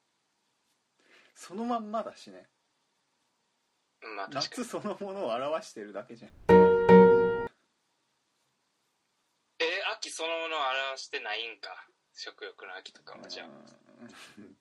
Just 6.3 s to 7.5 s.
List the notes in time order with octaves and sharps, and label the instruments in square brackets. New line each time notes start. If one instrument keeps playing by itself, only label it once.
[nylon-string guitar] F#3 D#4 [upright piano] A#4
[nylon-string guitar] F#3 [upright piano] A#4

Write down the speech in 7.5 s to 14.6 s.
にえー秋そのものを表してないんか。食欲の秋とかはじゃあ。うん。